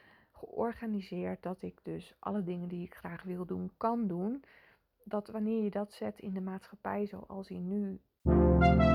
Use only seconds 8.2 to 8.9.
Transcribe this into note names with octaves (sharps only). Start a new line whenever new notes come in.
D2 C3 F3
F5
E5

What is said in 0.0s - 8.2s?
georganiseerd dat ik dus alle dingen die ik graag wil doen, kan doen. Dat wanneer je dat zet in de maatschappij zoals die nu